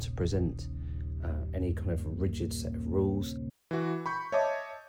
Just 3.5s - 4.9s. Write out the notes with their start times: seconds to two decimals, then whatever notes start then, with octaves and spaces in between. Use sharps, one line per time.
3.71 E3 F#4
4.06 B5 C#6 G6
4.32 C#5 D#5 E5 A5 D6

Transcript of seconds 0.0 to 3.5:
to present uh, any kind of rigid set of rules.